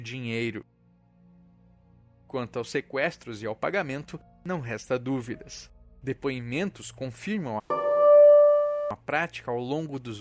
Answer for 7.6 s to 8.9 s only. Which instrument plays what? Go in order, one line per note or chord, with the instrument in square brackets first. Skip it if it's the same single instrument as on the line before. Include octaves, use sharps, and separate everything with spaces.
[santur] D5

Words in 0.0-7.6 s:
dinheiro. Quanto aos sequestros e ao pagamento, não resta dúvidas. Depoimentos confirmam